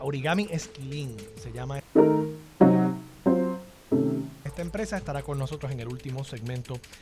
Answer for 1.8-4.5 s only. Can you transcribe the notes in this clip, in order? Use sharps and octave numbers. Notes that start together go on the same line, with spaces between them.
D#3 A3 D#4 A#4
C3 F#3 C4 D#4 F#4
F#3 C4 F4 C5
C3 D#3 A3 C#4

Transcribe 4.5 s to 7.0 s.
esta empresa, estará con nosotros en el último segmento